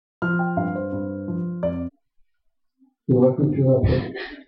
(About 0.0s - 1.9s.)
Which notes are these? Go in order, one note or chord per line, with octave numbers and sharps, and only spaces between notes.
F3 F6
G5
G2 F5
C5
G2
F3
F2 D5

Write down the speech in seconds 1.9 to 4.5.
Et on va clôturer après.